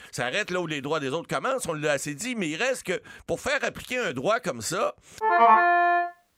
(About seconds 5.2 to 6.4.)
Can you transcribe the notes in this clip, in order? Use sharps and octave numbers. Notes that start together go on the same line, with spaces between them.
A4
F4
A#3
A3
F4